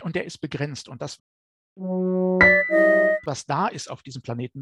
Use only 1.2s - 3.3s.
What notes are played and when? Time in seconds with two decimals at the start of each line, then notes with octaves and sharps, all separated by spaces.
1.79 F#3
2.41 D5 B6
2.70 F#3 G3 E4 D#5